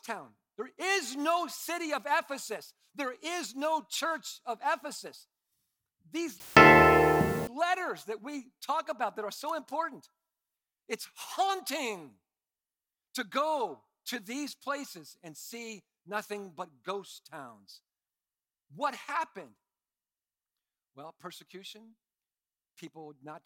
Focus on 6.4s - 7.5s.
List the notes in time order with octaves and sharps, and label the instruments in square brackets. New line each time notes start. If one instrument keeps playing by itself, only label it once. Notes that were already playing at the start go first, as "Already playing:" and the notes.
[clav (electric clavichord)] D#2 F4 A4 E5